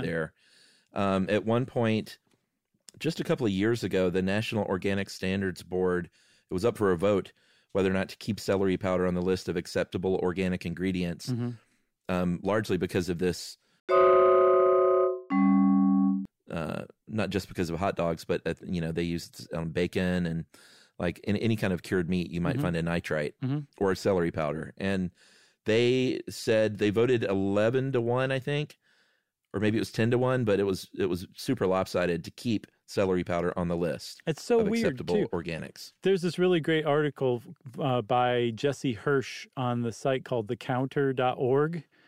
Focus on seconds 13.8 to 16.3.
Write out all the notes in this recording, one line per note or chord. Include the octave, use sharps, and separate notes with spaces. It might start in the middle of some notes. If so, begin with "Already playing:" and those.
F#4 C5 C#5 E5 C6 D#6
G3 C#4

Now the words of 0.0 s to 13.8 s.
out there. Um, at one point, just a couple of years ago, the National Organic Standards Board it was up for a vote whether or not to keep celery powder on the list of acceptable organic ingredients, Mhm. um, largely because of this.